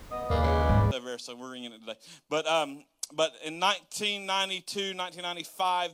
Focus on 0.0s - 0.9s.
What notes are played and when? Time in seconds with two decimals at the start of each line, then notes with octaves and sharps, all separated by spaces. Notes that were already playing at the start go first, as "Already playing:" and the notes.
0.12 B3 D#5 D#6
0.30 D#2 G#3 A#3 B4 D5
0.44 C#3
0.69 G#2